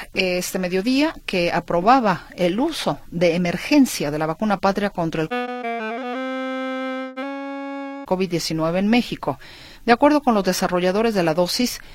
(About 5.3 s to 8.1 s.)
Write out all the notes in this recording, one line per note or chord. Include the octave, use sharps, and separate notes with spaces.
B3
B3
A#3
A3
A#3
C4
B3
C4
C4
C#4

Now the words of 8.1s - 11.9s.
COVID-19 en México. De acuerdo con los desarrolladores de la dosis,